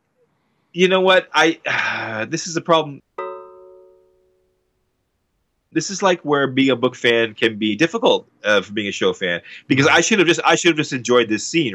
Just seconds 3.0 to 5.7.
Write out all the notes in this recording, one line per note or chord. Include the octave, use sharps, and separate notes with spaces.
F#4 A4 C#5 A#5 D#6 E6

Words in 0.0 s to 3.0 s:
you know what? I uh, this is a problem.